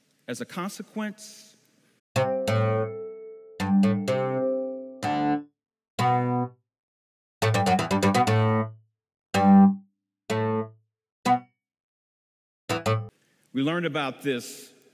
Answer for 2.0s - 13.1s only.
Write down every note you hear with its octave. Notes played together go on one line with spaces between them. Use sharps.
C3
A2
G2
A2
C3
D2 D3
B2 B3
A2 A3
G2 G3
F#2 F#3
E2 E3
G2 G3
G2 G3
B2 B3
A2 A3
G2 G3
A2 A3
B2 B3
E2 E3
A2